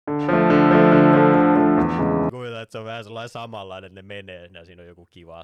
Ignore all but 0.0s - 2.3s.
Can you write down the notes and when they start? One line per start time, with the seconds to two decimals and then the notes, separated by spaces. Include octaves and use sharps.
0.07 D3
0.29 F3 A3
0.50 D3
0.71 F3 A3
0.92 D3
1.13 F3 A3
1.34 D3
1.56 F3 A3
1.77 E2
1.98 C#3 E3 G#3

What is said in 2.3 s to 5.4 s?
kuvitella, että se on vähän sellainen samanlainen, että ne menee ja siinä on joku kiva